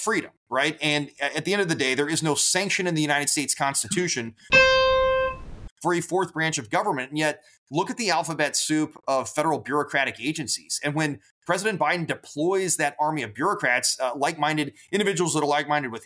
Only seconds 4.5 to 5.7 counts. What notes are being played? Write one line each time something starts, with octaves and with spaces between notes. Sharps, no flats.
C5